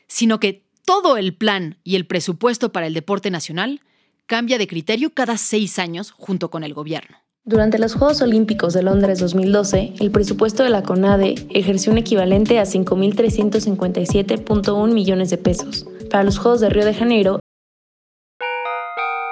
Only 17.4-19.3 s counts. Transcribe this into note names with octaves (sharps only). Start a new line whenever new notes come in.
B4 G#5 A#5 D7
F5 D#6
A#4 F#5 G5 D#6 D7